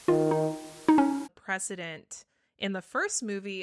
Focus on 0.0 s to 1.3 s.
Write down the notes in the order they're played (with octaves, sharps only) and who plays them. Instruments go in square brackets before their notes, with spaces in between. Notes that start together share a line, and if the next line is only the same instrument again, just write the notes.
[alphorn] D#3 [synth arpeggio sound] F4
[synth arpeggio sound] D#4
D#4
C#4